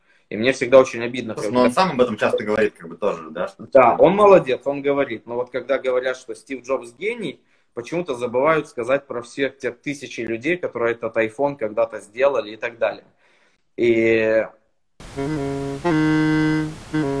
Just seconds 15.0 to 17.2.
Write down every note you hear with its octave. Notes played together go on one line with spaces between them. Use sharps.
C#3
D#3
C#3
F3
D#3
D#3
C#3